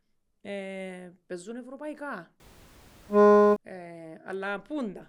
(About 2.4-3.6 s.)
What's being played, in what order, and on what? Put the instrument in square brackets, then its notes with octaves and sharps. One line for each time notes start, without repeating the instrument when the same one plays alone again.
[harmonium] G#3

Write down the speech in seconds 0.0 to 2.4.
ε, παίζουν ευρωπαϊκά.